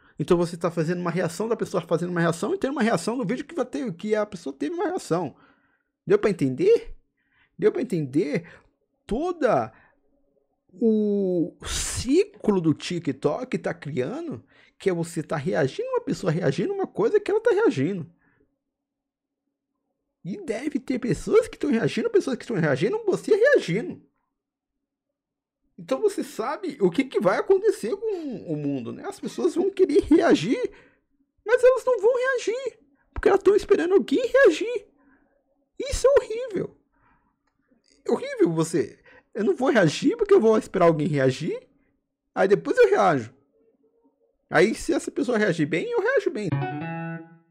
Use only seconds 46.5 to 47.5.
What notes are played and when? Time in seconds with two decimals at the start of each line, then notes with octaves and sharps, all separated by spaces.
46.52 C#3
46.62 F#4
46.71 D3
46.81 E3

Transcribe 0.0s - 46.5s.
Então você está fazendo uma reação da pessoa fazendo uma reação e tendo uma reação no vídeo que, vai ter, que a pessoa teve uma reação. Deu para entender? Deu para entender toda o ciclo do TikTok está criando, que é você tá reagindo uma pessoa reagindo uma coisa que ela tá reagindo. E deve ter pessoas que estão reagindo, pessoas que estão reagindo, você reagindo. Então você sabe o que, que vai acontecer com o mundo, né? As pessoas vão querer reagir, mas elas não vão reagir, porque elas estão esperando alguém reagir. Isso é horrível. É horrível você. Eu não vou reagir porque eu vou esperar alguém reagir, aí depois eu reajo. Aí se essa pessoa reagir bem, eu reajo bem.